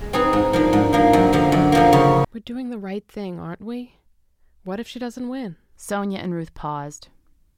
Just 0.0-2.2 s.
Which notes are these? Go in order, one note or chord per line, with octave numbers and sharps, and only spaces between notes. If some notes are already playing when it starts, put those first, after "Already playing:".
Already playing: G#3
C4 D#4 G#4 B4
G#2
F3 A#3 D4
G#2
F3 A#3 D4
F#2
D3 F3 A#3
F#2
D3 F3 A#3
C#3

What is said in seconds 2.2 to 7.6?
We're doing the right thing, aren't we? What if she doesn't win? Sonia and Ruth paused,